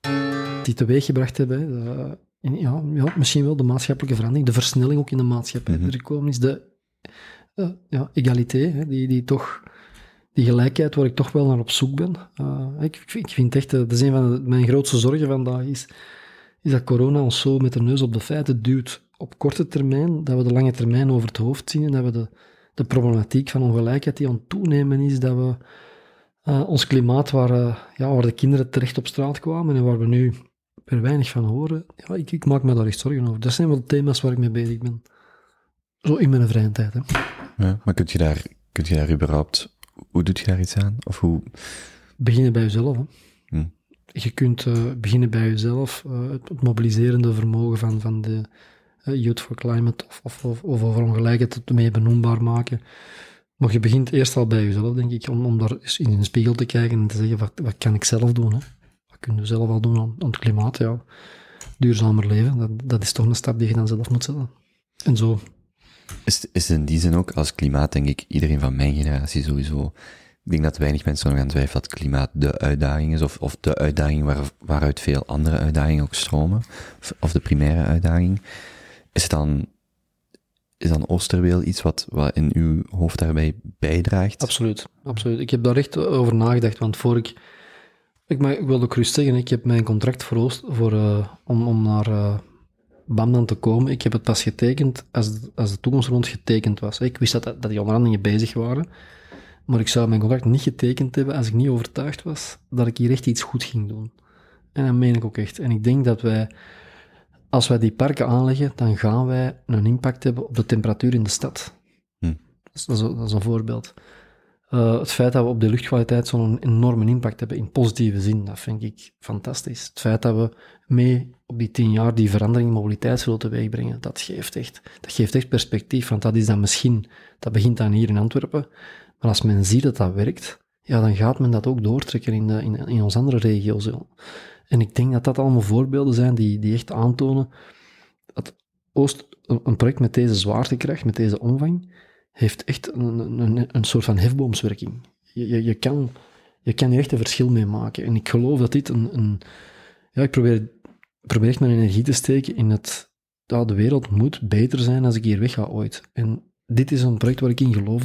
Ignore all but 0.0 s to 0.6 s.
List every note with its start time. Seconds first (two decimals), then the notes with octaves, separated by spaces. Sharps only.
0.04 C#3 A4
0.32 G4
0.45 C#3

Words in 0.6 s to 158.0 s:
die teweeggebracht hebben. hè. Eh, ja, ja, misschien wel de maatschappelijke verandering, de versnelling ook in de maatschappij Mhm. er gekomen is, de eh, ja, egalité, hè, die, die toch... Die gelijkheid waar ik toch wel naar op zoek ben. Eh, ik, ik vind echt, eh, dat is een van mijn grootste zorgen vandaag, is, is dat corona ons zo met de neus op de feiten duwt op korte termijn, dat we de lange termijn over het hoofd zien en dat we de, de problematiek van ongelijkheid die aan het toenemen is, dat we eh, ons klimaat waar, ja, waar de kinderen terecht op straat kwamen en waar we nu er weinig van horen, ja, ik, ik maak me daar echt zorgen over. Dat zijn wel thema's waar ik mee bezig ben. Zo in mijn vrije tijd. Hè. Ja, maar kun je, daar, kun je daar überhaupt... Hoe doet je daar iets aan? Of hoe... Beginnen bij jezelf. Hè. Hm. Je kunt eh, beginnen bij jezelf, eh, het, mobiliserende vermogen van, van de eh, Youth for Climate of, of, of, of over ongelijkheid het mee benoembaar maken. Maar je begint eerst al bij jezelf, denk ik, om, om daar eens in de spiegel te kijken en te zeggen, wat, wat kan ik zelf doen? Hè? Wat kunnen we zelf al doen aan, aan het klimaat? Ja. Duurzamer leven, dat, dat is toch een stap die je dan zelf moet zetten. En zo. Is, is in die zin ook, als klimaat denk ik, iedereen van mijn generatie sowieso... Ik denk dat weinig mensen nog aan twijfelen dat klimaat de uitdaging is, of, of de uitdaging waar, waaruit veel andere uitdagingen ook stromen, of, de primaire uitdaging. Is dan, is dan Oosterweel iets wat, wat in uw hoofd daarbij bijdraagt? Absoluut, absoluut. Ik heb daar echt over nagedacht, want voor ik... Ik, maar, ik wil ook gerust zeggen, ik heb mijn contract voor, voor eh, om, om naar eh Bamdan te komen, ik heb het pas getekend als, de- als de toekomstrond getekend was. Ik wist dat, dat die onderhandelingen bezig waren, maar ik zou mijn contract niet getekend hebben als ik niet overtuigd was dat ik hier echt iets goed ging doen. En dat meen ik ook echt. En ik denk dat wij, als wij die parken aanleggen, dan gaan wij een impact hebben op de temperatuur in de stad. Hm. Dat, is, dat is een voorbeeld. Eh, het feit dat we op de luchtkwaliteit zo'n enorme impact hebben in positieve zin, dat vind ik fantastisch. Het feit dat we mee op die tien jaar die verandering in mobiliteit zullen teweegbrengen, dat geeft echt, dat geeft echt perspectief. Want dat is dan misschien, dat begint dan hier in Antwerpen, maar als men ziet dat dat werkt, ja, dan gaat men dat ook doortrekken in, in, in onze andere regio's. En ik denk dat dat allemaal voorbeelden zijn die, die echt aantonen dat Oost, een project met deze zwaartekracht, met deze omvang, heeft echt een, een, een soort van hefboomswerking. Je, je, je, kan, je kan hier echt een verschil mee maken. En ik geloof dat dit een... een ja, ik probeer, probeer echt mijn energie te steken in het... Ja, de wereld moet beter zijn als ik hier weg ga ooit. En dit is een project waar ik in geloof